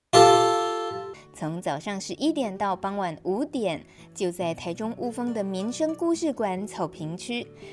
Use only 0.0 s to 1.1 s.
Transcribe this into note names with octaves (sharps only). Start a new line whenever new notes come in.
F4 G4 A4